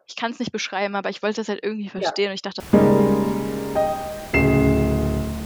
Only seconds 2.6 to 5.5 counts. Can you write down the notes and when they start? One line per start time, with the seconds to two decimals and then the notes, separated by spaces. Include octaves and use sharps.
2.73 C#3 G3 G#3 A#3 C#4 D#4
3.75 D#5 G5
4.33 D1 C#3 C7 E7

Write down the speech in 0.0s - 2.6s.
Ich kann es nicht beschreiben, aber ich wollte das halt irgendwie verstehen ja. und ich dachte,